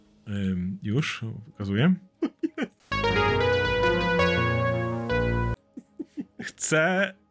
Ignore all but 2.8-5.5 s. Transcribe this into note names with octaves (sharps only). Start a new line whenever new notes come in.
G#1 C#5
A#4
F#2
G#4
B1 A#4
B4
B1
B4
G#1 B4
F3 B4
F3 B4
F2 C#5
A#2
A#2
A#2
A#2
A#1 B4
A#1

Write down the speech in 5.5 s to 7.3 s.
Chcę,